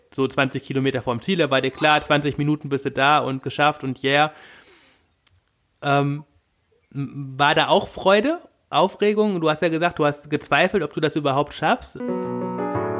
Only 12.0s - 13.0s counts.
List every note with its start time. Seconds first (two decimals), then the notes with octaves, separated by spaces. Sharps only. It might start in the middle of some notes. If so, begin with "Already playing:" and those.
Already playing: B3
12.08 F#3
12.24 B2
12.41 F#3
12.58 D4 G#4
12.75 A2 F#4